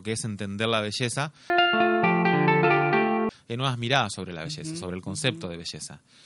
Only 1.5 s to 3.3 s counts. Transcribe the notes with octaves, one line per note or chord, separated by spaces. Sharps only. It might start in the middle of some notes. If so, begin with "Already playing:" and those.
Already playing: F4
F5
A3
F4
F3 G4
G4
D3
A4
F4 A4
G4
A3 G4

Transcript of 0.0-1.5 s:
que es entender la belleza,